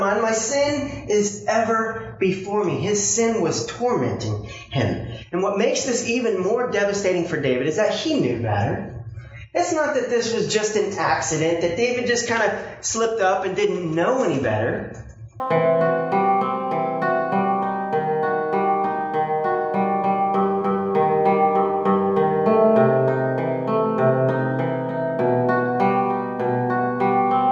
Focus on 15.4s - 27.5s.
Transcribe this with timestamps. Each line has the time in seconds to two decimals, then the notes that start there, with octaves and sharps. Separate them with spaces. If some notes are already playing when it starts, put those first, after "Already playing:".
Already playing: C4
15.50 E3
15.81 F#4
16.12 G3
16.41 C4
16.71 E3
17.02 F#4
17.32 G3
17.62 D#4
17.93 D#3
18.23 F#4
18.53 G3
18.84 D#4
19.14 D#3
19.44 F#4
19.74 G3
20.04 G3
20.34 G2
20.64 G2
20.95 D#3
21.25 G3
21.55 G2
21.85 G2
22.16 D#3
22.46 A3
22.76 C3
23.08 D#4
23.38 E3
23.67 A3
23.98 C3
24.29 D#4
24.59 E3
24.89 D#4
25.19 B2
25.49 F#4
25.80 G3
26.10 D#4
26.40 B2
26.70 F#4
27.00 G3
27.31 C4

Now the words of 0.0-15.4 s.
mind. My sin is ever before me. His sin was tormenting him. And what makes this even more devastating for David is that he knew better. It's not that this was just an accident, that David just kind of slipped up and didn't know any better.